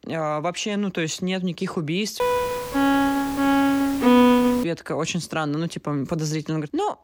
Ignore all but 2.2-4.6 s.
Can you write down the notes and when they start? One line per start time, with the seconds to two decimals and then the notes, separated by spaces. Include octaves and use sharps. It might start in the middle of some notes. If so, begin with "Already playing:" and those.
Already playing: B4
2.73 C#4
3.36 C#4
4.01 B3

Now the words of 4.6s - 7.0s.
Я такая, очень странно, ну, типа, подозрительно. Он говорит, ну,